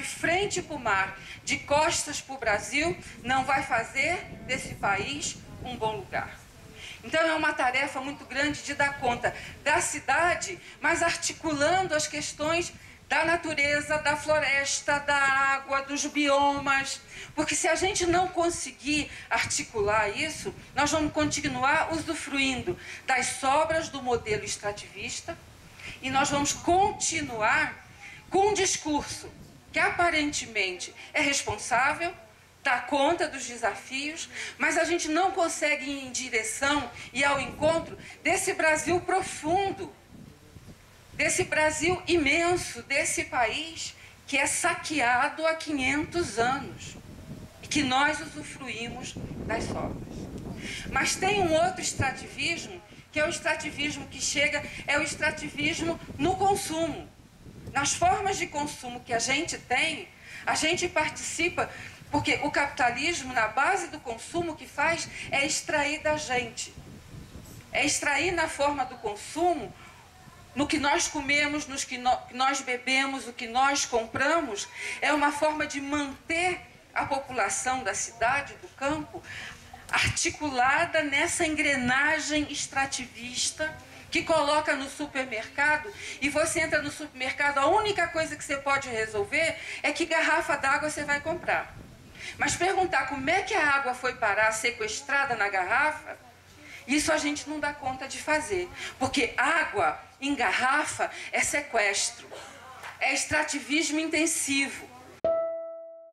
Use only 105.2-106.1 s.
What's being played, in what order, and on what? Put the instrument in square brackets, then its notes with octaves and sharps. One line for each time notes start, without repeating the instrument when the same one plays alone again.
[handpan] E5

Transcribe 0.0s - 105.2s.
frente para o mar, de costas para o Brasil, não vai fazer desse país um bom lugar. Então é uma tarefa muito grande de dar conta da cidade, mas articulando as questões da natureza, da floresta, da água, dos biomas. Porque se a gente não conseguir articular isso, nós vamos continuar usufruindo das sobras do modelo extrativista e nós vamos continuar com um discurso que aparentemente é responsável, dá conta dos desafios, mas a gente não consegue ir em direção e ao encontro desse Brasil profundo desse Brasil imenso, desse país que é saqueado há 500 anos e que nós usufruímos das sobras. Mas tem um outro extrativismo, que é o extrativismo que chega, é o extrativismo no consumo. Nas formas de consumo que a gente tem, a gente participa, porque o capitalismo, na base do consumo, que faz é extrair da gente. É extrair na forma do consumo no que nós comemos, no que nós bebemos, o que nós compramos, é uma forma de manter a população da cidade, do campo, articulada nessa engrenagem extrativista que coloca no supermercado e você entra no supermercado, a única coisa que você pode resolver é que garrafa d'água você vai comprar. Mas perguntar como é que a água foi parar sequestrada na garrafa, isso a gente não dá conta de fazer, porque água em garrafa é sequestro, é extrativismo intensivo.